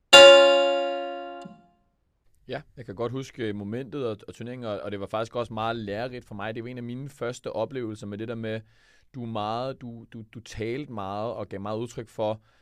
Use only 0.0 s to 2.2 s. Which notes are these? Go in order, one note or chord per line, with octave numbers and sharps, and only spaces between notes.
C#4 F4 F5